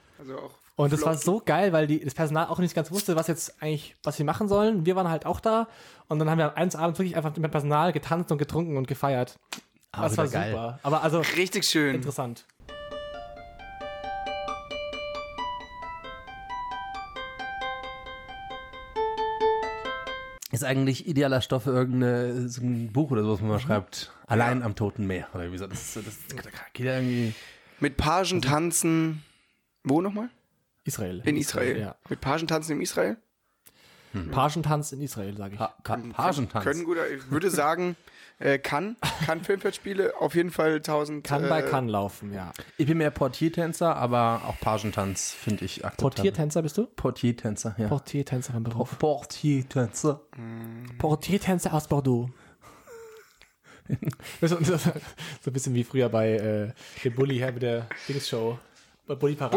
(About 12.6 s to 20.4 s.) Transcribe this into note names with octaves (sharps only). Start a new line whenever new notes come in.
D5
D5
F5
F5
G5
D5
G5
D5
D6
D5
D5
D6
B5
B5
E5
C5
G5
B5
G5
D6
C5
G5
C5
C5
C5
G5
C5
C5
A4
A4
A4
E5
C5
C5